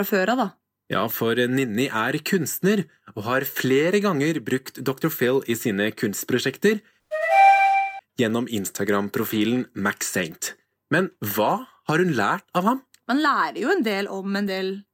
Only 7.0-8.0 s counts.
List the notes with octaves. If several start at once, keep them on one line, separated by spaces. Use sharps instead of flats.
D#5
E5
G5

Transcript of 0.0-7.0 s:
fra før av. da. Ja, for Ninni er kunstner og har flere ganger brukt Dr. Phil i sine kunstprosjekter